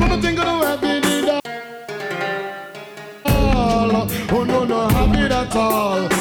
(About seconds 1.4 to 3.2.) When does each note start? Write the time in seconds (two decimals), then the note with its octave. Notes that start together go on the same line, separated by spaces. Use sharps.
1.45 A#3
1.88 G#3
2.00 G3
2.11 F3
2.21 G3
2.75 G#3
2.97 G#3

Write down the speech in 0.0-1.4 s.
Who no think we don't have it